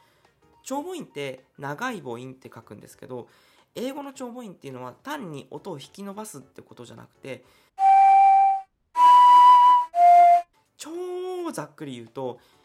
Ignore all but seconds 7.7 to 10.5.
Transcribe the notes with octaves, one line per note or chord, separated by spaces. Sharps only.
G5
B5
F5